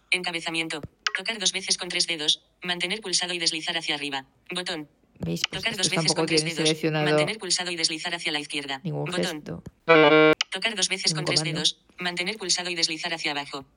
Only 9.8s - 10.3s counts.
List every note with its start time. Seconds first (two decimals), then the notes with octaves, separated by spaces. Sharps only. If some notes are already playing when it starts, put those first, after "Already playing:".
9.89 E3
9.95 D#3
10.03 D3
10.09 D#3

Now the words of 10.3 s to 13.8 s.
Tocar dos veces con tres dedos. Mantener pulsado y deslizar hacia abajo.